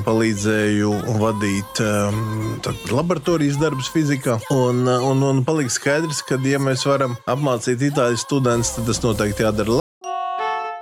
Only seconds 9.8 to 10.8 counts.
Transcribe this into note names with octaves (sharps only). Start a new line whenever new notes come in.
F#4 F5
A4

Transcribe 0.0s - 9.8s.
palīdzēju vadīt um, laboratorijas darbus fizikā. Un Un, un, un palika skaidrs, ka, ja mēs varam apmācīt itāļu studentus, tad tas noteikti jādara